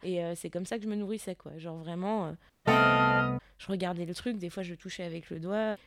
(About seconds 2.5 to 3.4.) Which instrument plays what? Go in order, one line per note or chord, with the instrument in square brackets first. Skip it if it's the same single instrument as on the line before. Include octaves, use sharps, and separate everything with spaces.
[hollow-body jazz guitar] C2 A3 B3 [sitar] C4 A4 [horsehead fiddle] D#5 [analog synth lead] F6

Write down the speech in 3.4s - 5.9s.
je regardais le truc, des fois, je touchais avec le doigt.